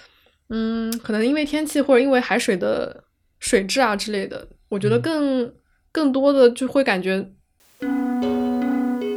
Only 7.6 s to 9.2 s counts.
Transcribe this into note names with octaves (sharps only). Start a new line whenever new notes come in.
B3 C#4
G#4 C#5
C#4
G#4